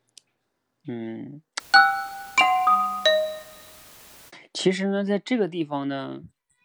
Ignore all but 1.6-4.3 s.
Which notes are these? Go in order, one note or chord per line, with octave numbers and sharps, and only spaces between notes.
G5 E6 F#6
F#5 C6 D7 F7
D#6
D#5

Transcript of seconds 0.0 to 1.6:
嗯，